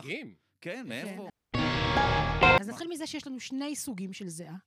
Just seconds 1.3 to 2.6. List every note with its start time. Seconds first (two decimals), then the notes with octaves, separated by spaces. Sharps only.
1.55 B2 D#3 A#3 C#5
1.76 D1
1.97 D#1 G#5
2.43 G#1 E2 C3 C4 F4 A#4 C5 F#5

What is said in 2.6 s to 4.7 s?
אז? נתחיל מזה שיש לנו שני סוגים של זיעה.